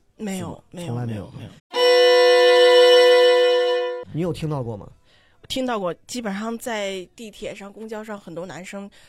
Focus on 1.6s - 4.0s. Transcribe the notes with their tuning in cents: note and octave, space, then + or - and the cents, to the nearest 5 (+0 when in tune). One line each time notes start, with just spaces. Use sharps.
F4 +25 B4 +10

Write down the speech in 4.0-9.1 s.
你有听到过吗？听到过，基本上在地铁上、公交上，很多男生